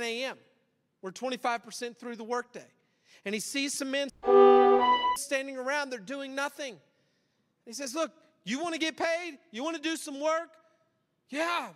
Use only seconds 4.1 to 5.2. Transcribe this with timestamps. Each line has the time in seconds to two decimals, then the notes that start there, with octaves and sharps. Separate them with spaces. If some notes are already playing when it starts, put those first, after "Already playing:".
4.26 B3 G4
4.81 B5